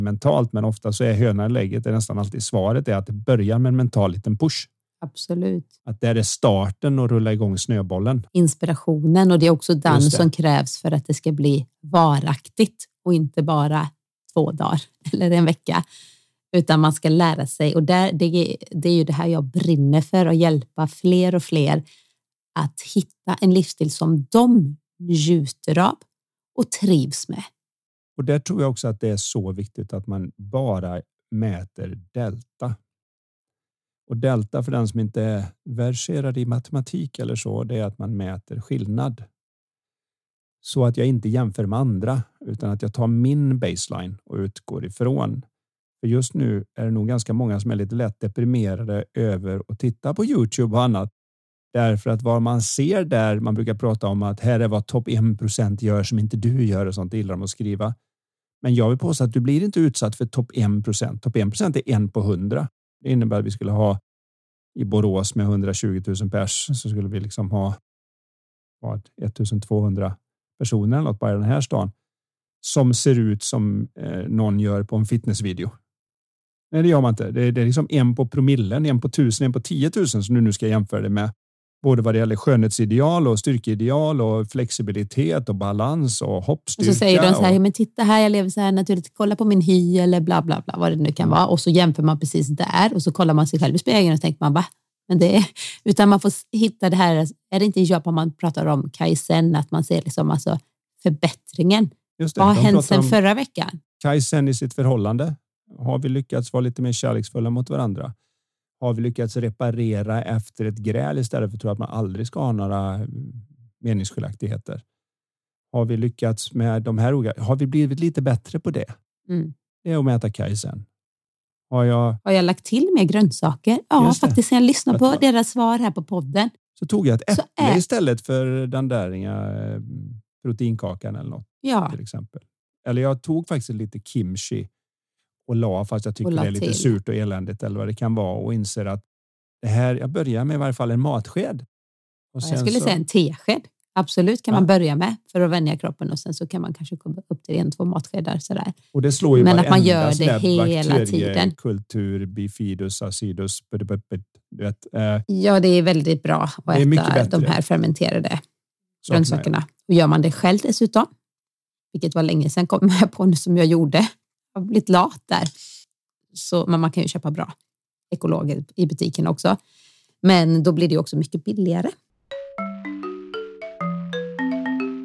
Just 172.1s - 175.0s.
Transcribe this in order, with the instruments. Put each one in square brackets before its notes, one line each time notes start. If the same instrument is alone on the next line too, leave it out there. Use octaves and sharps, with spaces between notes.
[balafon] C#5
G3
D4
F#4
A4
E5
F3
B4
C4
E5
C4
G4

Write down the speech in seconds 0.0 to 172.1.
mentalt. Men ofta så är hönan i lägget, det är nästan alltid svaret är att det börjar med en mental liten push. Absolut. Att det är starten och rulla igång snöbollen. Inspirationen och det är också den som krävs för att det ska bli varaktigt och inte bara två dagar eller en vecka. Utan man ska lära sig och där, det, det är ju det här jag brinner för att hjälpa fler och fler att hitta en livsstil som de njuter av och trivs med. Och där tror jag också att det är så viktigt att man bara mäter delta. Och delta för den som inte är verserad i matematik eller så, det är att man mäter skillnad. Så att jag inte jämför med andra utan att jag tar min baseline och utgår ifrån. För just nu är det nog ganska många som är lite lätt deprimerade över att titta på Youtube och annat Därför att vad man ser där, man brukar prata om att här är vad topp 1 gör som inte du gör och sånt, det gillar de att skriva. Men jag vill påstå att du blir inte utsatt för topp 1% Topp 1% är en på hundra. Det innebär att vi skulle ha i Borås med 120 000 pers så skulle vi liksom ha vad, 1200 personer eller något bara i den här stan som ser ut som eh, någon gör på en fitnessvideo. Nej, det gör man inte. Det är, det är liksom en på promillen, en på tusen, en på tiotusen som du nu ska jämföra det med både vad det gäller skönhetsideal och styrkeideal och flexibilitet och balans och hoppstyrka. Och så säger de så här, men titta här, jag lever så här naturligt, kolla på min hy eller bla bla bla, vad det nu kan vara. Och så jämför man precis där och så kollar man sig själv i spegeln och tänker man, va? Men det är, utan man får hitta det här, är det inte i Japan man pratar om kaizen, att man ser liksom alltså förbättringen? Det, vad har hänt sedan förra veckan? Kaizen i sitt förhållande. Har vi lyckats vara lite mer kärleksfulla mot varandra? Har vi lyckats reparera efter ett gräl istället för att tro att man aldrig ska ha några meningsskiljaktigheter? Har vi lyckats med de här? Har vi blivit lite bättre på det? Mm. Det är att mäta kajsen. Har jag, har jag lagt till mer grönsaker? Ja, faktiskt. När jag lyssnade på deras svar här på podden. Så tog jag ett äpple är... istället för den där eh, proteinkakan eller något. Ja. Till exempel. Eller jag tog faktiskt lite kimchi och la fast jag tycker det är lite till. surt och eländigt eller vad det kan vara och inser att det här, jag börjar med i varje fall en matsked. Och jag skulle så... säga en tesked. Absolut kan ja. man börja med för att vänja kroppen och sen så kan man kanske komma upp till en, två matskedar sådär. Och det slår ju Men att man gör det hela tiden. Kultur, bifidus, acidus, du vet, eh. Ja, det är väldigt bra att äta de här fermenterade. grönsakerna. Och gör man det själv dessutom, vilket var länge sedan kom jag på nu som jag gjorde. Jag har blivit lat där. Så, men man kan ju köpa bra ekologer i butiken också. Men då blir det också mycket billigare.